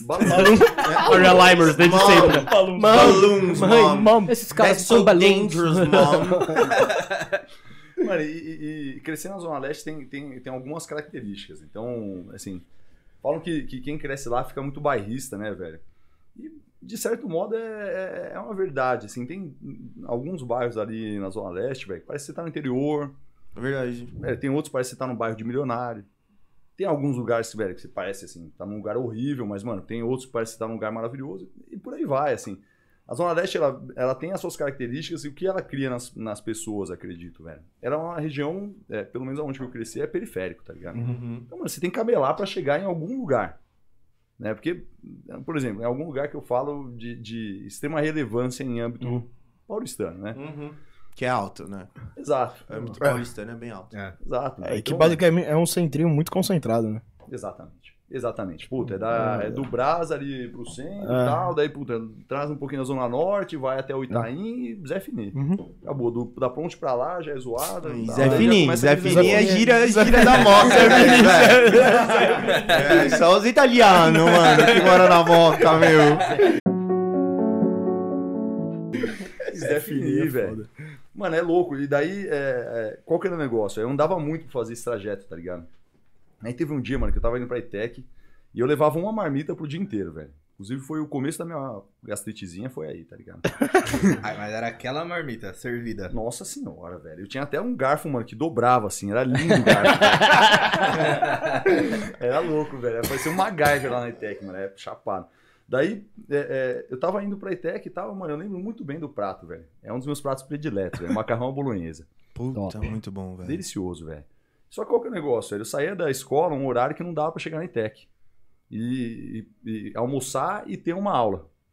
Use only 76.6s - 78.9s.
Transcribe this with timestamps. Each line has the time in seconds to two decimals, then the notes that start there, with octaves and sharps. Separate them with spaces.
76.66 F#3
76.89 F#4
77.14 C#4
77.38 A3
77.62 F#3
77.86 F#4
78.11 C#4
78.34 A3
78.58 E3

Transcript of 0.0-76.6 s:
Balão. Maria Limers, desde sempre. Balloons, Mãe, mom. mom, esses caras são so mom. Mano, e, e- e crescer na Zona Leste tem, tem, tem algumas características. Então, assim, falam que, que quem cresce lá fica muito bairrista, né, velho? E, de certo modo, é, é, é uma verdade. Assim, tem alguns bairros ali na Zona Leste, velho, que parece que você tá no interior. Verdade. É, tem outros que parece que você tá num bairro de milionário. Tem alguns lugares, velho, que você parece, assim, tá num lugar horrível, mas, mano, tem outros que parece que tá num lugar maravilhoso. E por aí vai, assim. A Zona Leste, ela, ela tem as suas características e o que ela cria nas, nas pessoas, acredito, velho. Ela é uma região, é, pelo menos onde eu cresci, é periférico, tá ligado? Uhum. Então, mano, você tem que camelar pra chegar em algum lugar. Né? Porque, por exemplo, em algum lugar que eu falo de, de extrema relevância em âmbito paulistano, né? Uhum. Que é alto, né? Exato. É muito paulistano, é bem alto. É. Exato. É, que Então, basicamente é um centrinho muito concentrado, né? Exatamente. Exatamente. Puta, é, da, é do Brás ali pro centro É. e tal, daí, puta, traz um pouquinho da Zona Norte, vai até o Itaim e Zé Fini. Uhum. Acabou. Do, da ponte pra lá já é zoada. Tal, Zé Fini, Zé Fini é gira, gira da moto. É, só os italianos, mano, que moram na moca, meu.